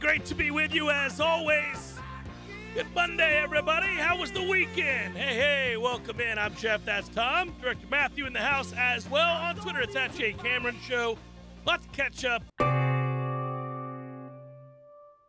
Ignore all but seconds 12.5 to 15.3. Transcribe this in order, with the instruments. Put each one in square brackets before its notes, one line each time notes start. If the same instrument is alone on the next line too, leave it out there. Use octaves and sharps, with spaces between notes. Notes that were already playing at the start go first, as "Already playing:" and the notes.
[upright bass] C3 [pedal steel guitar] C4 F#4 G#4 [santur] D5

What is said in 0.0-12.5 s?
Great to be with you as always. Good Monday, everybody. How was the weekend? Hey, hey, welcome in. I'm Jeff. That's Tom. Director Matthew in the house as well. On Twitter, it's at Jay Cameron Show. Lots to catch up